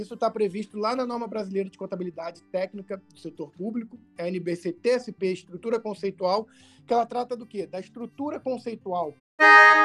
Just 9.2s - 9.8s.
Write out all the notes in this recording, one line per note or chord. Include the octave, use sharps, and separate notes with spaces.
D#4 G#4 D#5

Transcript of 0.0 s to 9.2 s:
isso está previsto lá na norma brasileira de contabilidade técnica do setor público, NBC-TSP, estrutura conceitual, que ela trata do quê? Da estrutura conceitual